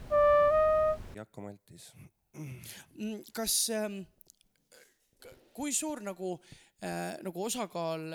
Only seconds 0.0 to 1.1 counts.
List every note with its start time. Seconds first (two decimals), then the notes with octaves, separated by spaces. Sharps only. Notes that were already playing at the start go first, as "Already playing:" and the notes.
0.12 D5
0.51 D#5